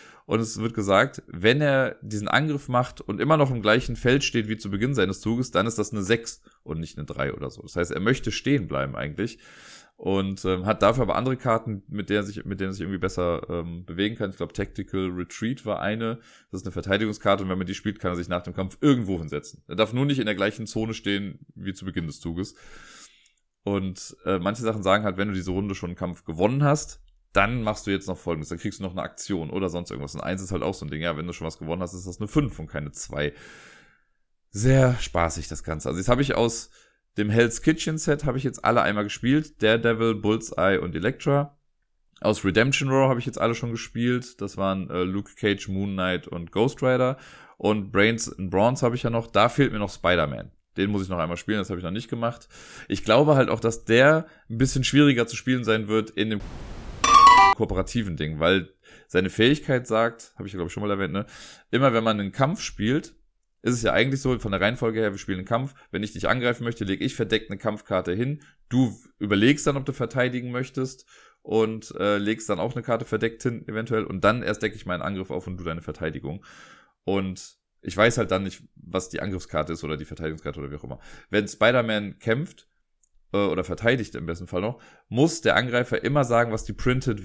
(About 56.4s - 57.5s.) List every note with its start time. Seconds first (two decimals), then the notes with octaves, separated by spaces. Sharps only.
57.04 D6
57.14 C#6
57.27 B5
57.37 G4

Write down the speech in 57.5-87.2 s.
kooperativen Ding, weil seine Fähigkeit sagt, habe ich glaube ich schon mal erwähnt, ne, immer wenn man einen Kampf spielt, ist es ja eigentlich so, von der Reihenfolge her, wir spielen einen Kampf. Wenn ich dich angreifen möchte, lege ich verdeckt eine Kampfkarte hin. Du überlegst dann, ob du verteidigen möchtest und äh, legst dann auch eine Karte verdeckt hin, eventuell. Und dann erst decke ich meinen Angriff auf und du deine Verteidigung. Und ich weiß halt dann nicht, was die Angriffskarte ist oder die Verteidigungskarte oder wie auch immer. Wenn Spider-Man kämpft äh, oder verteidigt im besten Fall noch, muss der Angreifer immer sagen, was die Printed